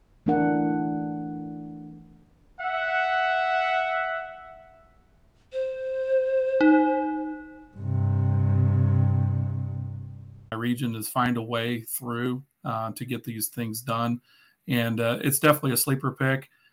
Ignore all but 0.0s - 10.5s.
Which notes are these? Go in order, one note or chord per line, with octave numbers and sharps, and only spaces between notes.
E3 A3 B3 D4 A#4 F#5
E5 F#5
C5
D#4
G2 C3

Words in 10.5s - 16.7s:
region is find a way through uh, to get these things done. And uh, it's definitely a sleeper pick,